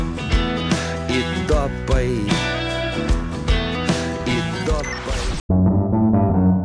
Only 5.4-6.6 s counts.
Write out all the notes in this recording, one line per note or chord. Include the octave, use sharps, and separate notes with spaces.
F#2
A2
G2
A2
G2
E2
F#2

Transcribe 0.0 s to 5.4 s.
и топай,